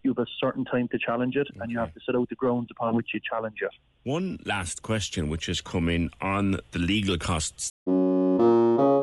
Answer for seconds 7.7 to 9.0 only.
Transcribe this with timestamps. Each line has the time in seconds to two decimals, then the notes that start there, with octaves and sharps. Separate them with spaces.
7.87 F#2
8.39 A#2
8.78 C#3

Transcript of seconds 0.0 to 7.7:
You have a certain time to challenge it, okay. and you have to set out the grounds upon which you challenge it. One last question, which has come in on the legal costs